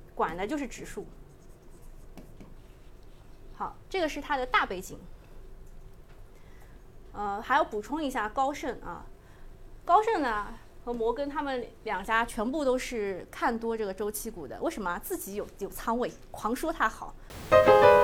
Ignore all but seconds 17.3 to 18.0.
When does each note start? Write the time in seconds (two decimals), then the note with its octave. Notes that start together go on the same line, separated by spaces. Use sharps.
17.52 C5 D#5
17.66 G#4 C5
17.82 B4 D5